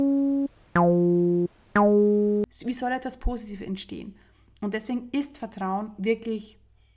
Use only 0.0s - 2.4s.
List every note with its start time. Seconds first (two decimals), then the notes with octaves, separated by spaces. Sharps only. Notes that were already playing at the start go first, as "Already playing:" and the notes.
Already playing: C#4
0.75 F3
1.75 G#3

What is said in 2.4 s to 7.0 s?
wie soll etwas Positives entstehen? Und deswegen ist Vertrauen wirklich